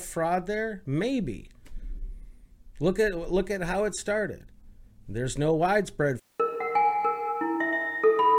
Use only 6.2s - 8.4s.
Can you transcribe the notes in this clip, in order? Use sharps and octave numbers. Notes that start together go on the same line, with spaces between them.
A#4
F#5
G#5
A#4
E4
E5
E5
A4
B5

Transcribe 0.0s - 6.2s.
fraud there? Maybe. Look at look at how it started. There's no widespread